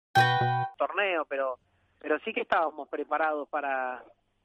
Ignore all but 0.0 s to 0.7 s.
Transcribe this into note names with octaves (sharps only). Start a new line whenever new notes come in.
B2 F#4 B4 D#5 G5
B2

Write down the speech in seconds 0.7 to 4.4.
torneo, pero, pero sí que estábamos preparados para,